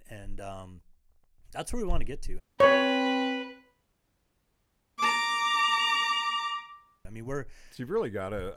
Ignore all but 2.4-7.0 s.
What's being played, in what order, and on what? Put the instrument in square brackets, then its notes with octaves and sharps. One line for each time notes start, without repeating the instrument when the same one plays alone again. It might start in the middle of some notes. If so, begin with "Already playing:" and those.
[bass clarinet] C4 [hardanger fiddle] B4 [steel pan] C#5
[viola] A#5 D6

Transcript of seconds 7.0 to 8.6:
I mean, we're So you've really got to.